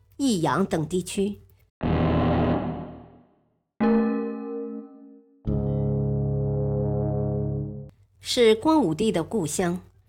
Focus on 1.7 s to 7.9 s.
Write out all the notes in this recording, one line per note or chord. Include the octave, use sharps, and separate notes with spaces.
D#1 E2
A3 C#4 A#4
C#2 G#2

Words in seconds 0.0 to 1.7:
益阳等地区，